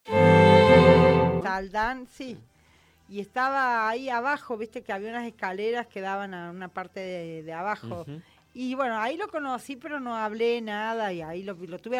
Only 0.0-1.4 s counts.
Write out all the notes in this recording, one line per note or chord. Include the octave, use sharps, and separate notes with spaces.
G2 E3 G3 B3 A4 C5
F2 C3 E3 B3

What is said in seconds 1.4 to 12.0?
Saldán, sí y estaba ahí abajo, viste que había unas escaleras que daban a una parte de, abajo. Y bueno, ahí lo conocí, pero no hablé nada y ahí lo, tuve